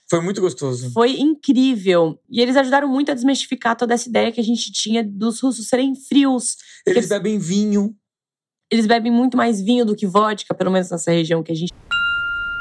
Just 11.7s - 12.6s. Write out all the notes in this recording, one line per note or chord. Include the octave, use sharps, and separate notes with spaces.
F6 F7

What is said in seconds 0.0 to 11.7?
Foi muito gostoso. Foi incrível. E eles ajudaram muito a desmistificar toda essa ideia que a gente tinha dos russos serem frios. Eles bebem vinho. Eles bebem muito mais vinho do que vodka, pelo menos nessa região que a gente